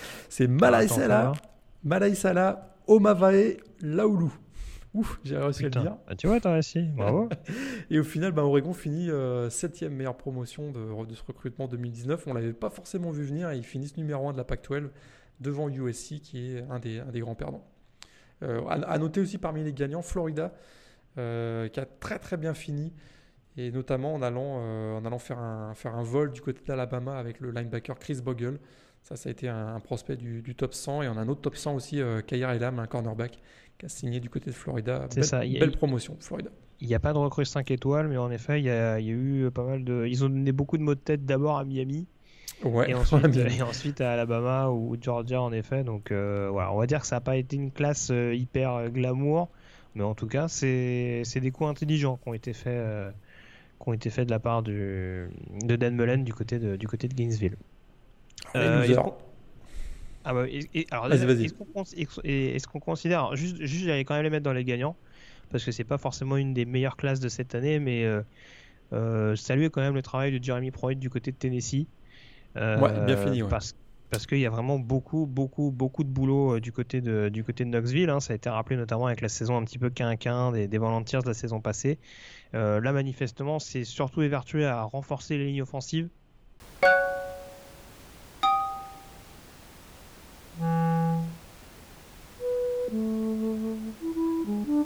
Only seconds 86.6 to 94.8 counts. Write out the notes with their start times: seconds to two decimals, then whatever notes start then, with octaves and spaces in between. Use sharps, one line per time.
86.83 C#5 F#5 F#6
88.43 G5 D#6
90.52 E3
92.40 B4
92.90 A3
94.01 E4
94.15 E4
94.46 G#3
94.66 D4